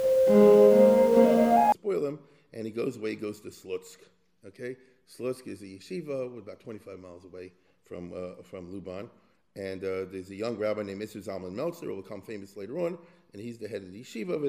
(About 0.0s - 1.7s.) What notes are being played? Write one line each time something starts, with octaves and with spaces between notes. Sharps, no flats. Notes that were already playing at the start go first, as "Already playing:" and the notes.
Already playing: C5
G#3
A#3
A#4
A#3 C5
D#5
D#5
F5
G#5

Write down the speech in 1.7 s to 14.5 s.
spoil him, and he goes away, he goes to Slutsk. Okay, Slutsk is a yeshiva, about 25 miles away from uh, from Luban, and uh, there's a young rabbi named Isser Zalman Meltzer who will become famous later on, and he's the head of the yeshiva over